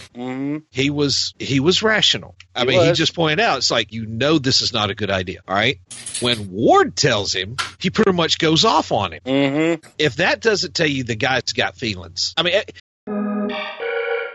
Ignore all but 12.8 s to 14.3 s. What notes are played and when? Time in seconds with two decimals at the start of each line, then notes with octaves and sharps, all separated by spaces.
13.07 G#3 B3 G#4
13.49 D#5 G5 A5 A#5 C#6 D6
13.80 A#4 B4 C#5 F#5 G5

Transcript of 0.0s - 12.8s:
Mm-hmm. He was he was rational. I He mean, he just pointed out it's like you know this is not a good idea. All right. When Ward tells him, he pretty much goes off on him. Mm-hmm. If that doesn't tell you the guy's got feelings, I mean, eh,